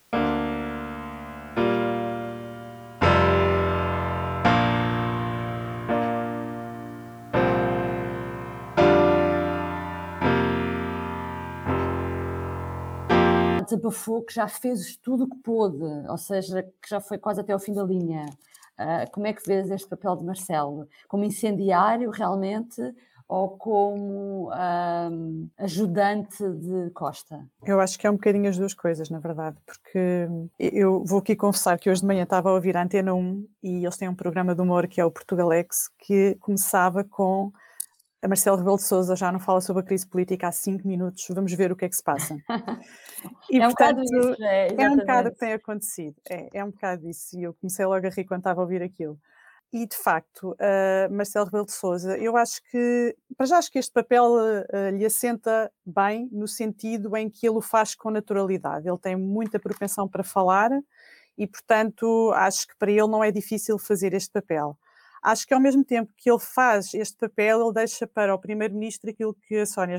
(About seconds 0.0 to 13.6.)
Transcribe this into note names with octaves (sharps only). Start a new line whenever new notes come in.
D2 D3 A#3
A#2 G3 A#3 F4
F1 F2 C3 G3
A#1 A#2 F3 A#3
A#2 A#3 D4 F4
C2 A#2 F3 C4
F2 D3 G3 D4 F4
F2 C3 A#3
F1 F2 C3
F2 F3 A#3 G4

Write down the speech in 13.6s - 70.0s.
desabafou que já fez tudo o que pôde, ou seja, que já foi quase até ao fim da linha. Uh, como é que vês este papel de Marcelo? Como incendiário, realmente, ou como um, ajudante de Costa? Eu acho que é um bocadinho as duas coisas, na verdade, porque eu vou aqui confessar que hoje de manhã estava a ouvir a Antena 1 e eles têm um programa de humor que é o Portugalex, que começava com a Marcelo Rebelo de Sousa já não fala sobre a crise política há cinco minutos, vamos ver o que é que se passa. E, é, um portanto, isso, é, é, um bocado o que tem acontecido, é, é um bocado isso, e eu comecei logo a rir quando estava a ouvir aquilo. E, de facto, uh, Marcelo Rebelo de Sousa, eu acho que, para já acho que este papel uh, lhe assenta bem, no sentido em que ele o faz com naturalidade. Ele tem muita propensão para falar e, portanto, acho que para ele não é difícil fazer este papel. Acho que ao mesmo tempo que ele faz este papel, ele deixa para o Primeiro-Ministro aquilo que a Sónia